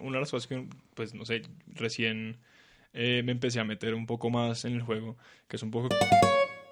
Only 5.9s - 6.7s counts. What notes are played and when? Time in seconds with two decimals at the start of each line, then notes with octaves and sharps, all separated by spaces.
5.91 D5
6.01 F#5
6.12 F5
6.22 C#5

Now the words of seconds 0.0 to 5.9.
una de las cosas que, pues, no sé, recién eh, me empecé a meter un poco más en el juego, que es un poco